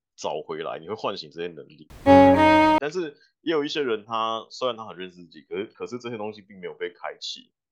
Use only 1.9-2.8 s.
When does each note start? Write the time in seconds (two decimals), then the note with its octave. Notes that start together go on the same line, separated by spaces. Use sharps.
2.06 F#2 C#3 F#3 C#4
2.35 D#4